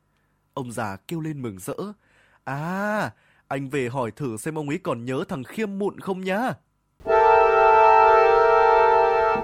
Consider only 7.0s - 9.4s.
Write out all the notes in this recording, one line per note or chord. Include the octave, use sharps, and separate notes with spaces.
G4 A4 A#4 E5 A5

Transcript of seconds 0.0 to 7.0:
Ông già kêu lên mừng rỡ. À, anh về hỏi thử xem ông ấy còn nhớ thằng Khiêm Mụn không nhá.